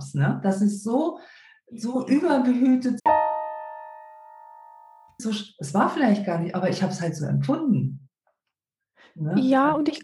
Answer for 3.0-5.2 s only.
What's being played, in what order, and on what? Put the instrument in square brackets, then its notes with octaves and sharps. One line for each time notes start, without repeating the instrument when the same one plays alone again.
[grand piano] D#5 F5 A5 A#5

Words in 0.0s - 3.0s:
es, ne? Das ist so, so überbehütet,